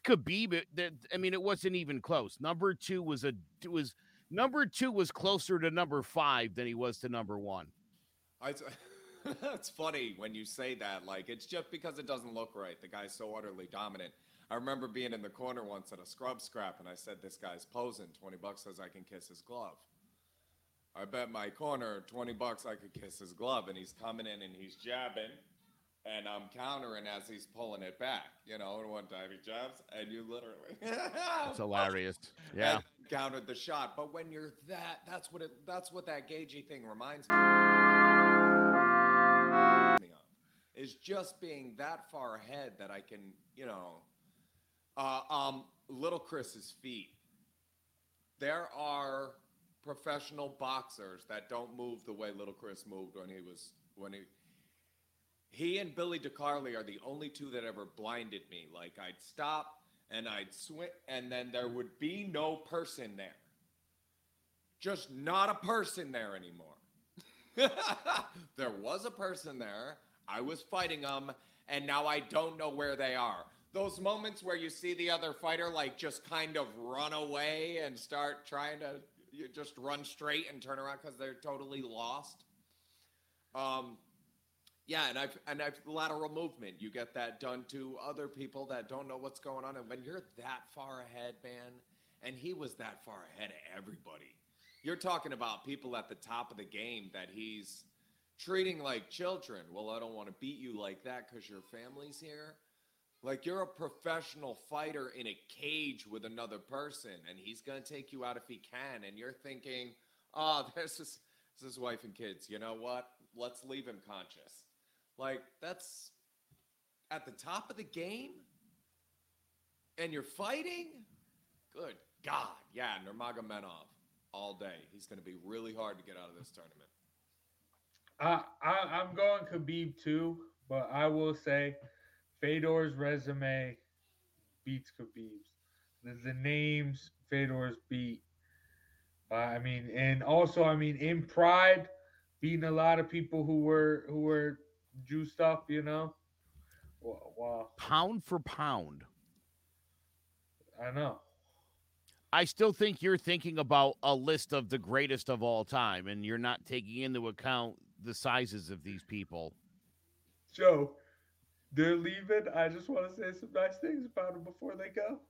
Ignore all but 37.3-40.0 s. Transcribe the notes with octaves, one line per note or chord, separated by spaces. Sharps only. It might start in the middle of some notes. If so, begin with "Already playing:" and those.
Already playing: G#2 F3 G#3 C#4 F4 G4
C3 F3 A#3 C#4 F4 G4
E4 F#4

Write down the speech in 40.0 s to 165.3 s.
me of, is just being that far ahead that I can, you know, uh, um, little Chris's feet. There are professional boxers that don't move the way little Chris moved when he was when he. He and Billy DeCarly are the only two that ever blinded me. Like I'd stop and I'd swing, and then there would be no person there just not a person there anymore. there was a person there. I was fighting them, and now I don't know where they are. Those moments where you see the other fighter like just kind of run away and start trying to you just run straight and turn around because they're totally lost. Um, yeah, and I've and I've lateral movement. You get that done to other people that don't know what's going on, and when you're that far ahead, man, and he was that far ahead of everybody. You're talking about people at the top of the game that he's treating like children. Well, I don't want to beat you like that because your family's here. Like you're a professional fighter in a cage with another person, and he's gonna take you out if he can. And you're thinking, oh, this is his wife and kids. You know what? Let's leave him conscious. Like that's at the top of the game, and you're fighting. Good God, yeah, Nurmagomedov all day. He's going to be really hard to get out of this tournament. I, I I'm going Khabib too, but I will say Fedor's resume beats Khabib's. The, the names Fedor's beat Uh, I mean, and also, I mean, in Pride, beating a lot of people who were who were juiced up, you know. Wow. Pound for pound. I know. I still think you're thinking about a list of the greatest of all time, and you're not taking into account the sizes of these people. Joe, they're leaving. I just want to say some nice things about them before they go.